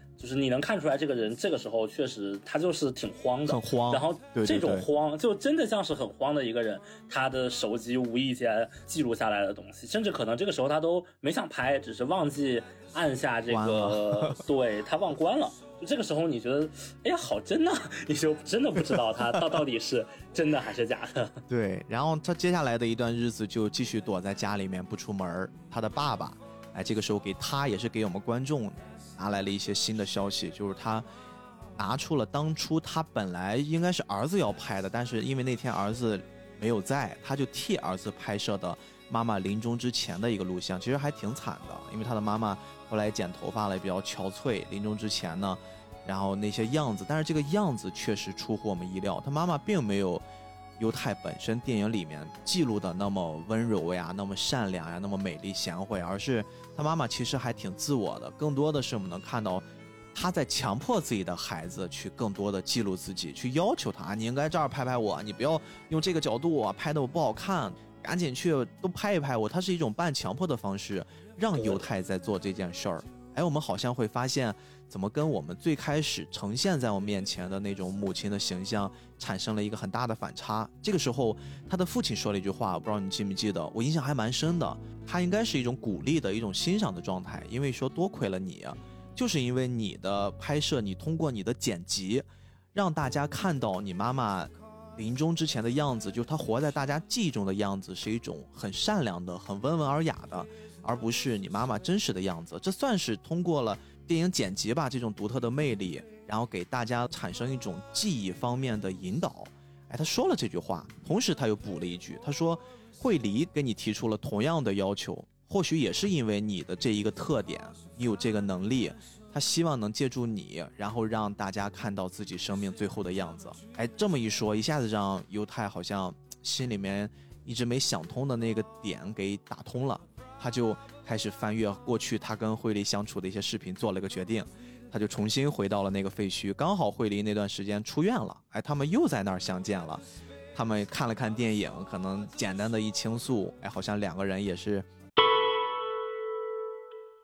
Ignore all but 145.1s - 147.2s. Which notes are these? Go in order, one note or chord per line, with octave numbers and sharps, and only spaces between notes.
A4 B4 B5 C#6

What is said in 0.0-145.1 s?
就是你能看出来这个人这个时候确实他就是挺慌的，很慌。然后这种慌就真的像是很慌的一个人，他的手机无意间记录下来的东西，甚至可能这个时候他都没想拍，只是忘记按下这个， 对他忘关了。这个时候你觉得，哎呀，好真呐！你就真的不知道他到 到底是真的还是假的。对，然后他接下来的一段日子就继续躲在家里面不出门他的爸爸，哎，这个时候给他也是给我们观众拿来了一些新的消息，就是他拿出了当初他本来应该是儿子要拍的，但是因为那天儿子没有在，他就替儿子拍摄的妈妈临终之前的一个录像，其实还挺惨的，因为他的妈妈。后来剪头发了，也比较憔悴。临终之前呢，然后那些样子，但是这个样子确实出乎我们意料。他妈妈并没有犹太本身电影里面记录的那么温柔呀，那么善良呀，那么美丽贤惠，而是他妈妈其实还挺自我的。更多的是我们能看到他在强迫自己的孩子去更多的记录自己，去要求他：你应该这儿拍拍我，你不要用这个角度啊，拍的我不好看。赶紧去都拍一拍我，它是一种半强迫的方式，让犹太在做这件事儿。哎，我们好像会发现，怎么跟我们最开始呈现在我面前的那种母亲的形象产生了一个很大的反差。这个时候，他的父亲说了一句话，我不知道你记不记得，我印象还蛮深的。他应该是一种鼓励的一种欣赏的状态，因为说多亏了你，就是因为你的拍摄，你通过你的剪辑，让大家看到你妈妈。临终之前的样子，就是他活在大家记忆中的样子，是一种很善良的、很温文尔雅的，而不是你妈妈真实的样子。这算是通过了电影剪辑吧，这种独特的魅力，然后给大家产生一种记忆方面的引导。哎，他说了这句话，同时他又补了一句，他说：“惠梨给你提出了同样的要求，或许也是因为你的这一个特点，你有这个能力。”他希望能借助你，然后让大家看到自己生命最后的样子。哎，这么一说，一下子让犹太好像心里面一直没想通的那个点给打通了。他就开始翻阅过去他跟惠梨相处的一些视频，做了个决定。他就重新回到了那个废墟，刚好惠梨那段时间出院了。哎，他们又在那儿相见了。他们看了看电影，可能简单的一倾诉，哎，好像两个人也是